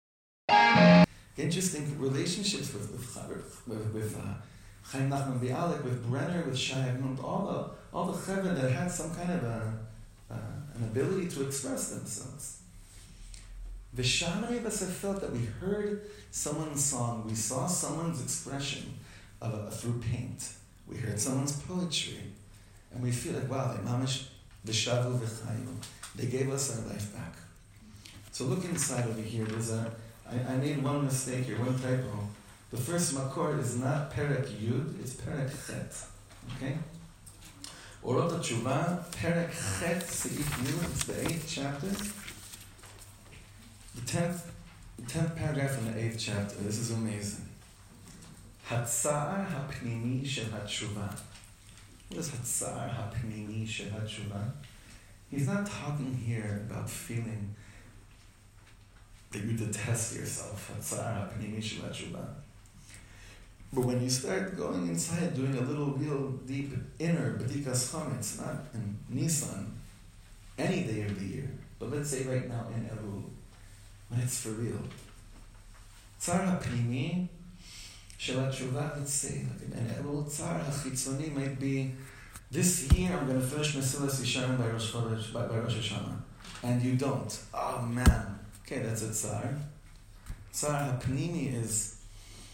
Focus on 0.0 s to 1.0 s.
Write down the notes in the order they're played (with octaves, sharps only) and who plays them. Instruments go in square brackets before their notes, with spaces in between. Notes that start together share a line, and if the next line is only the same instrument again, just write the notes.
[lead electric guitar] A#3 A#5 [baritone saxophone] G#4
[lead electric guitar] F3 D#5 [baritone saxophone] C#4